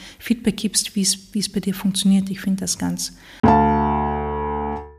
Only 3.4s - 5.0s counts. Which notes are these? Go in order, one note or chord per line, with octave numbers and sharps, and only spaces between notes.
D2 F5 A5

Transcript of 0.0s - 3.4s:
Feedback gibst, wie es bei dir funktioniert. Ich finde das ganz,